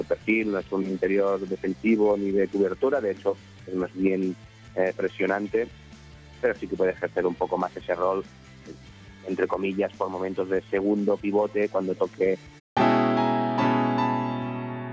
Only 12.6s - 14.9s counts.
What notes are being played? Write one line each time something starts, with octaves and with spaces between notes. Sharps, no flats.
B2 G#3 C#4 E4 G5 A5
G#5 A#5
B2 G#3 C#4 E4 A5 B5
A5 B5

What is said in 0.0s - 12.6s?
el perfil, no es un interior defensivo ni de cobertura, de hecho es más bien eh, presionante, pero sí que puede ejercer un poco más ese rol, entre comillas, por momentos de segundo pivote, cuando toque